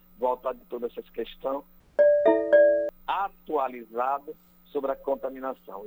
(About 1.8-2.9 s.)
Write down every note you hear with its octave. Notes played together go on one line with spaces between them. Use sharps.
D5
E4 A4 E5
D5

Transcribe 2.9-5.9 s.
atualizado sobre a contaminação.